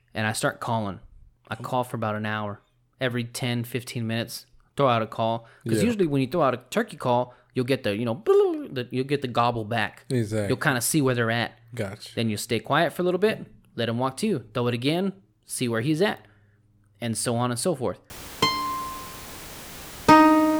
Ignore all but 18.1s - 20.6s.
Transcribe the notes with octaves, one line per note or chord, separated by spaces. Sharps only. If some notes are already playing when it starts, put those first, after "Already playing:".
C6
D#4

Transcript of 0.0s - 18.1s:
and I start calling. I call for about an hour. Every 10, 15 minutes, throw out a call. Because Yeah. usually when you throw out a turkey call, you'll get the, you know, the, you'll get the gobble back. Exactly. You'll kind of see where they're at. Gotcha. Then you stay quiet for a little bit, let him walk to you. Throw it again, see where he's at, and so on and so forth.